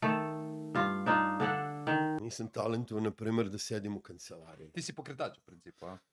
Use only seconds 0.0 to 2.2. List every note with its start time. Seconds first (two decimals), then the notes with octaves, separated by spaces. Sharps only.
0.02 D#3 A3 A4
0.75 G2 F4
1.06 D4 D#4 F4
1.40 D3 D4 A4 F#5
1.87 D#3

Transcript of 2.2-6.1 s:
Nisam talentovan, na primjer, da sedim u kancelariji. Ti si pokretač u principu, a?